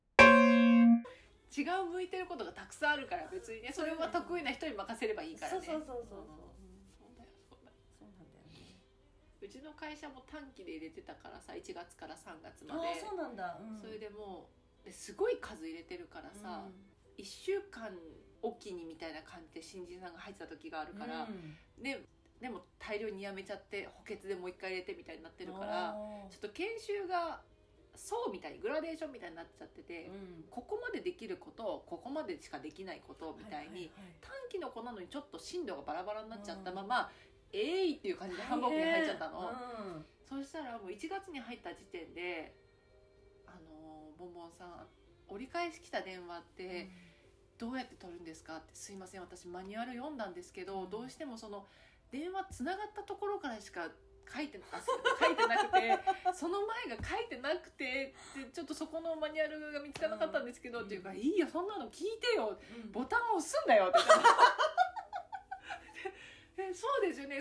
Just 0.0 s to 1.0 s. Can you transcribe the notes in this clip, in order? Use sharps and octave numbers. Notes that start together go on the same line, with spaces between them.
A#3 C5 C#5 D7